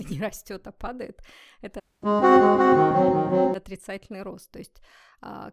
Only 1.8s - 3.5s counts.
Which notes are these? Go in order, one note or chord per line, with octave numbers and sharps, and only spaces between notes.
G#3
C4 F#4
G#3
C4 F#4
D#3
F#3 C4
D#3
F#3 C4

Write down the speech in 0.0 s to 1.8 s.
не растет, а падает. Это